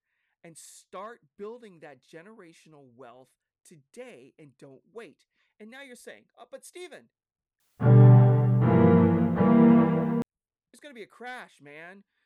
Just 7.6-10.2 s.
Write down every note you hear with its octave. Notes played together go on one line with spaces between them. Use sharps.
B2 D3 G3
G2 E3 F3 A#3
E3 G3 A#3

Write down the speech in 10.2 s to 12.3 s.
there's going to be a crash, man.